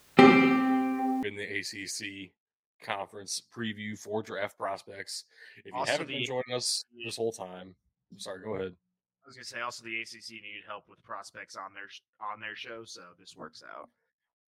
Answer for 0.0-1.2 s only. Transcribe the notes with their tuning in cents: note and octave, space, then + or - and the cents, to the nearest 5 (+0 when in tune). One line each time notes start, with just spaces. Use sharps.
C4 +0 G4 +0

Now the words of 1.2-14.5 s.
in the ACC conference preview for draft prospects. If you Also haven't been joining us this whole time, sorry, go ahead. I was gonna say also the ACC needed help with prospects on their on their show, so this works out.